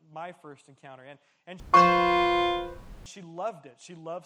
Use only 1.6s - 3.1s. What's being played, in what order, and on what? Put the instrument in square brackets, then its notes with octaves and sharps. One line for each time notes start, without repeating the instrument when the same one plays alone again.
[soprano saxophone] F4 [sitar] B4 C5 [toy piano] C#6